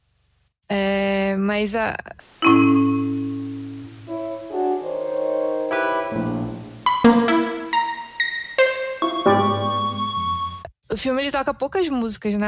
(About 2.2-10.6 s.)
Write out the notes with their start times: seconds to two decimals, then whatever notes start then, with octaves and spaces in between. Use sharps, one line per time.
2.42 A2 C#4 E4
4.08 E4 C#5
4.51 D4 F#4 G#4
4.83 D#3 C5 C#5
5.71 E4 G4 B4
6.12 A#1 A2
6.86 B5
7.04 A#3
7.28 E4
7.73 A#5
8.20 A#6
8.58 C5
9.02 E4 F4 C#6
9.26 G#2 G#3 B3 G4 D5
10.17 F2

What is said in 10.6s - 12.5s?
o filme ele toca poucas músicas, né?